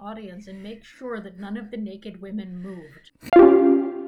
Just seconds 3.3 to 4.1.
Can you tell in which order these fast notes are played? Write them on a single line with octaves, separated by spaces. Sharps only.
F5 F4 G4 C#4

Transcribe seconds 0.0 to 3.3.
audience and make sure that none of the naked women moved.